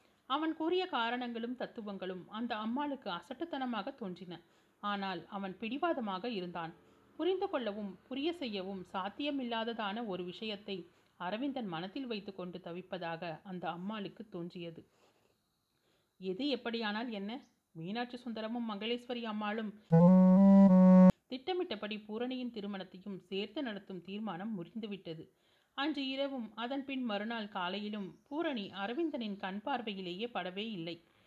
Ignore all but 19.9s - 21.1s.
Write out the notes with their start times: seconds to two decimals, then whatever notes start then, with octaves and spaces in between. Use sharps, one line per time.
19.92 E3
20.00 F3
20.08 F#3
20.37 G3
20.69 F#3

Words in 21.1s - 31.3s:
திட்டமிட்டபடி பூரணியின் திருமணத்தையும் சேர்த்து நடத்தும் தீர்மானம் முறிந்துவிட்டது. அன்று இரவும் அதன் பின் மறுநாள் காலையிலும் பூரணி அரவிந்தனின் கண் பார்வையிலேயே படவே இல்லை.